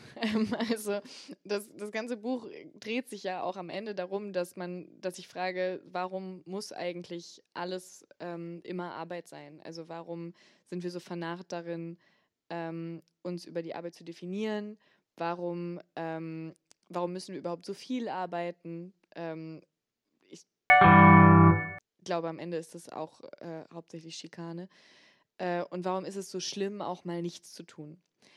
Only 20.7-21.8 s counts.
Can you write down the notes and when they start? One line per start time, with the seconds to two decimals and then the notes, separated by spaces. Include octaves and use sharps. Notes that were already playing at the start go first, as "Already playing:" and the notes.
Already playing: D5 F#5
20.81 G2 E3 G3